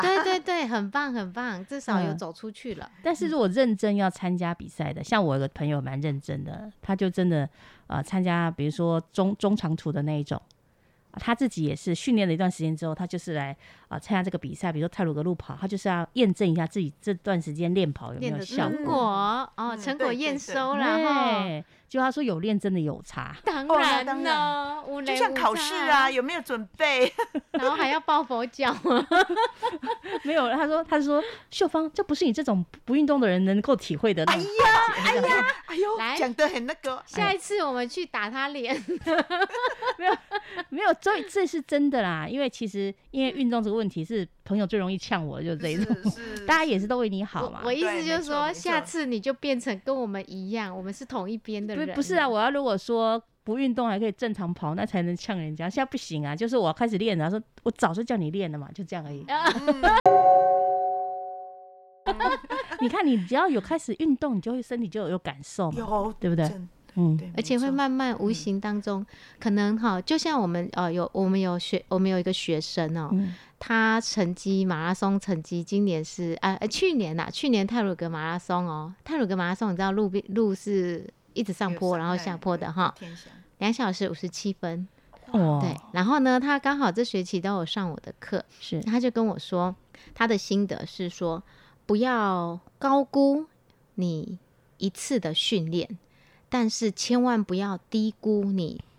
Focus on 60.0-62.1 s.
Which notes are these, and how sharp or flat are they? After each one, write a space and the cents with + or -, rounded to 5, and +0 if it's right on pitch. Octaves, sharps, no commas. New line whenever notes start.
G4 +0 C#5 +0 F#5 +0